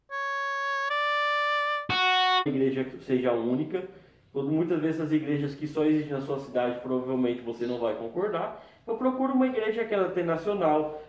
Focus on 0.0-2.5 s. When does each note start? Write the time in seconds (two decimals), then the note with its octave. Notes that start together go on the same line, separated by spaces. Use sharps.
0.12 C#5
0.90 D5
1.90 F#4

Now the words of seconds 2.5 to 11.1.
igreja que seja única. Quando muitas vezes as igrejas que só existem na sua cidade, provavelmente você não vai concordar. Então procure uma igreja que ela tem nacional,